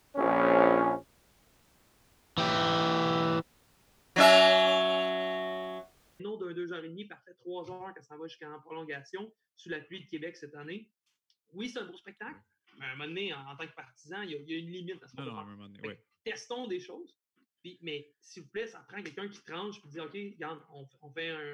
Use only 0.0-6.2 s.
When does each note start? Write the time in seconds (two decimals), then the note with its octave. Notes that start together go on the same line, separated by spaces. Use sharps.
0.16 A#1 C#4
2.38 E3 G4
4.16 F#3 C#4 E5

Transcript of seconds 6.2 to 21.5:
non d'un 2 heures et demie, parfait 3 heures quand ça va jusqu'à prolongation sous la pluie de Québec cette année. Oui, c'est un beau spectacle, mais à un moment donné, en, tant que partisan, il y, a, une limite à ce moment-là. Testons des choses mais s'il vous plaît, ça prend quelqu'un qui tranche et dit OK, regarde, on, fait un